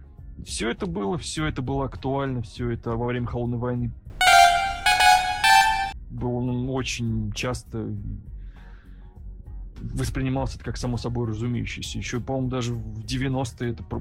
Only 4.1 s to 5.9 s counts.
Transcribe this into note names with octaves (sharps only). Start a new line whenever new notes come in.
F#5
F5 G5
F#5 G#5
F#5 G#5
G5 A5